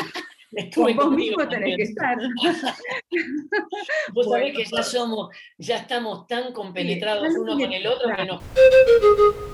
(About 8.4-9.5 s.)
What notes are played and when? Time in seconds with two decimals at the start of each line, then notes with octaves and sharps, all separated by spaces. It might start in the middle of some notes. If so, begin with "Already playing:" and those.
8.56 C5
8.71 C5
8.86 A#4
9.01 G#4
9.17 G#4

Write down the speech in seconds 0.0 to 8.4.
Estuve vos mismo tenés que estar. Vos sabés que ya somos, ya estamos tan compenetrados uno con el otro que nos